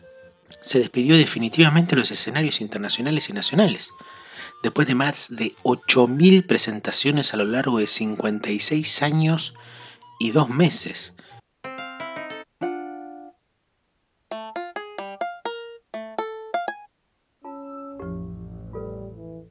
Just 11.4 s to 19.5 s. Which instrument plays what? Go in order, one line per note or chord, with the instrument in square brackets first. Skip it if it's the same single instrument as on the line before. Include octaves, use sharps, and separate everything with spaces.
[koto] C4
F5
E4
D#4
A4
[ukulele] D4 F4 F#5
[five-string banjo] A3
F4
G#4
G3
F5
A#4
A3
A4
F5
G#5
[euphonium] C#4 [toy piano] F4 A5 [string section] E6
[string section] A1 [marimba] F2 F3 [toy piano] G4
[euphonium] G3 [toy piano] F4 A4 B4
[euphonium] E3